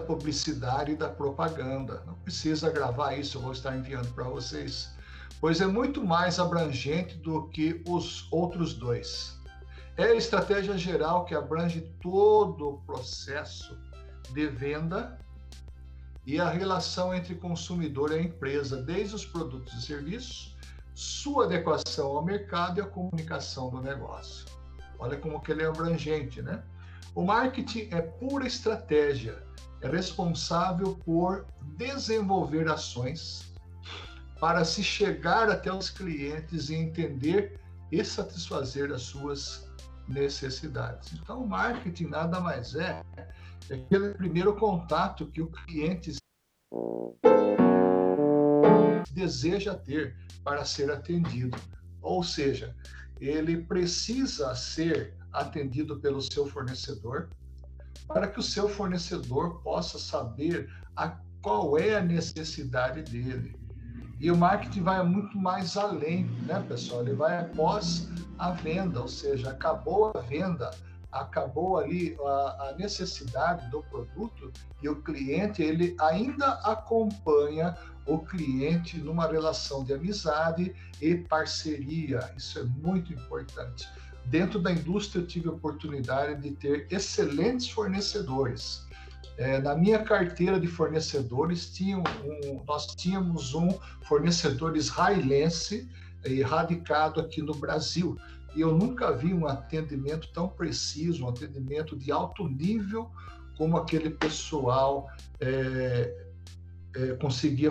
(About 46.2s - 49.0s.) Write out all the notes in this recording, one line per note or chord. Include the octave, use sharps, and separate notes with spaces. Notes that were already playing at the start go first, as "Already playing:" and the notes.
A#1
G#2 B3 A4 C5
F#2 B2 F#3
D3
F3 G#3 A3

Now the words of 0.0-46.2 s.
publicidade e da propaganda. Não precisa gravar isso, eu vou estar enviando para vocês, pois é muito mais abrangente do que os outros dois. É a estratégia geral que abrange todo o processo de venda e a relação entre consumidor e empresa, desde os produtos e serviços sua adequação ao mercado e a comunicação do negócio. Olha como que ele é abrangente, né? O marketing é pura estratégia, é responsável por desenvolver ações para se chegar até os clientes e entender e satisfazer as suas necessidades. Então, o marketing nada mais é, é aquele primeiro contato que o cliente